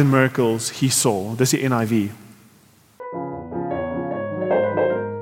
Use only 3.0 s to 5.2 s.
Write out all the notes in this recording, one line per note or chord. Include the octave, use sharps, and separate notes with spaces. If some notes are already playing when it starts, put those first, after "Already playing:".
Already playing: B4
C#3 F3
E2
C#3 F3
E2 C#5
C#3 F3
G#2 C#5
D#3 F#3
C#5
G#2 C5
B4
D#3 F#3
C5
G#2 A#4